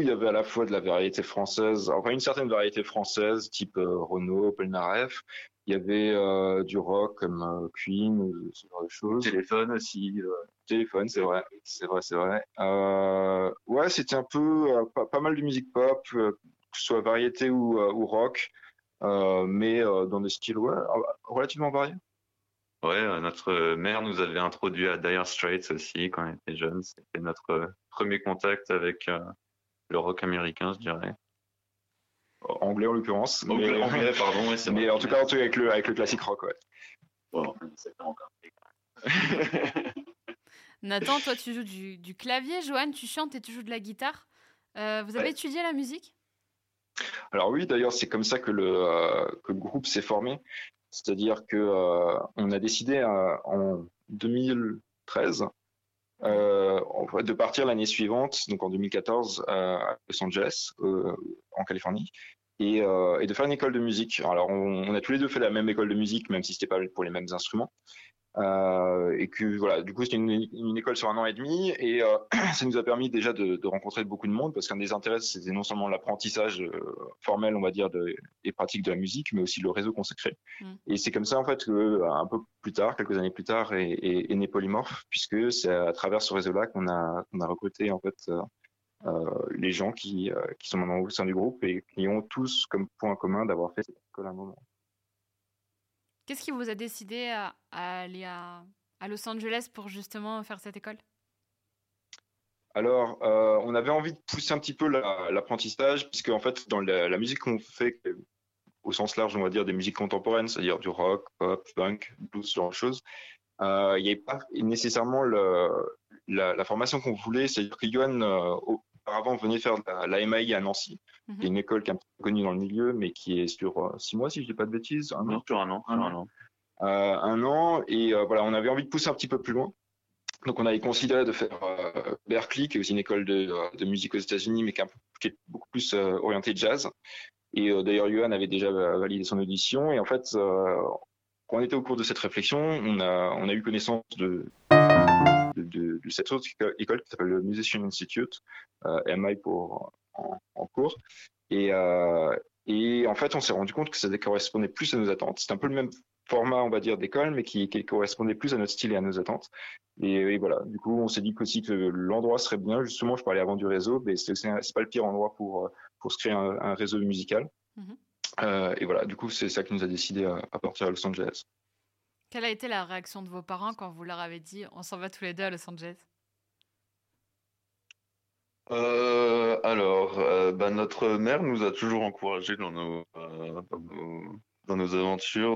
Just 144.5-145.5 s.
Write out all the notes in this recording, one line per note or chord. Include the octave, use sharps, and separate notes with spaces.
D3 D#5
D#5
F2
A5
D3
F5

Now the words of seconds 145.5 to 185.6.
de, de cette autre école qui s'appelle le Musician Institute, MI pour en, en cours. Et, et en fait, on s'est rendu compte que ça correspondait plus à nos attentes. C'est un peu le même format, on va dire, d'école, mais qui, qui, correspondait plus à notre style et à nos attentes. Et, voilà, du coup, on s'est dit aussi que l'endroit serait bien. Justement, je parlais avant du réseau, mais c'est pas le pire endroit pour pour se créer un, un réseau musical. Mm-hmm. euh, et voilà, du coup, c'est ça qui nous a décidé à, à, partir à Los Angeles. Quelle a été la réaction de vos parents quand vous leur avez dit on s'en va tous les deux à Los Angeles? Euh, alors, euh, bah, notre mère nous a toujours encouragés dans nos, euh, dans nos, dans nos aventures.